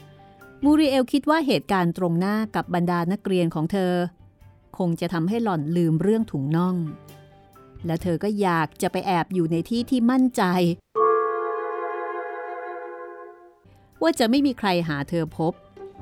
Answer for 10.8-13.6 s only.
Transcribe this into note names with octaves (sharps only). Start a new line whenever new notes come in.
F4 G#4 A4 B4 C#6 D6